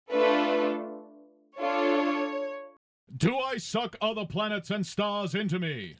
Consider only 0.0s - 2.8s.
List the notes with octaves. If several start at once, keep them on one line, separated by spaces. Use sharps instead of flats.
A3 D4 F4 A4 B4
D4 F4 A4 C#5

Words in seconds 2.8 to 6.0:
Do I suck other planets and stars into me?